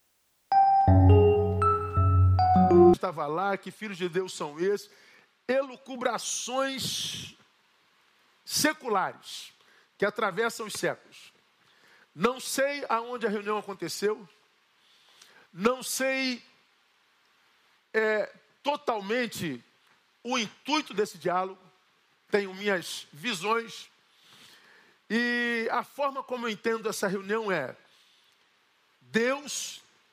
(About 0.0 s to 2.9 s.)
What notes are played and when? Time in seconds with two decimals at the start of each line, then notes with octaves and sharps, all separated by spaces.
0.52 G5
0.88 F#2
1.10 G#4
1.62 E6
1.97 F#2
2.39 F#5
2.56 F#3
2.71 F4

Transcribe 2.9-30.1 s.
estava lá, que filhos de Deus são esses. Elucubrações seculares que atravessam os séculos. Não sei aonde a reunião aconteceu, não sei é, totalmente o intuito desse diálogo, tenho minhas visões, e a forma como eu entendo essa reunião é: Deus